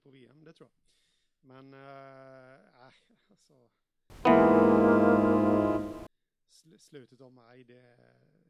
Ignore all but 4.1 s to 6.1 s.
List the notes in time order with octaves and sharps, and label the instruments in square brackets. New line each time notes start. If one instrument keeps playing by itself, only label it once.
[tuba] G#2 [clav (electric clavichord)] E3 B3 [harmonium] G#3 E4 F4 [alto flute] A#3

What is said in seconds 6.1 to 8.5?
sl slutet av maj, det,